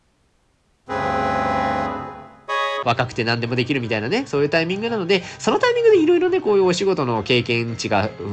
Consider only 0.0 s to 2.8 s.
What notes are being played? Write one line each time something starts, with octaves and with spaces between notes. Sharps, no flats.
D2 G2 C#3 C4 G#4 B4
G#4 C#5 D#5 B5 C#6 D#6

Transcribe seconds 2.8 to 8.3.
若くて何でもできるみたいなね。そういうタイミングなので、そのタイミングでいろいろね、こういうお仕事の経験値が、